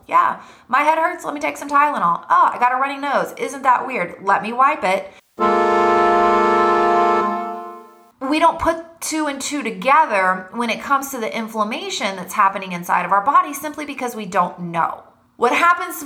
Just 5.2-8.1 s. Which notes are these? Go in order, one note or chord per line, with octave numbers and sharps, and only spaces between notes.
G#3 A#3 F4 A4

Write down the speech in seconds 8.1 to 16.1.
We don't put two and two together when it comes to the inflammation that's happening inside of our body simply because we don't know. What happens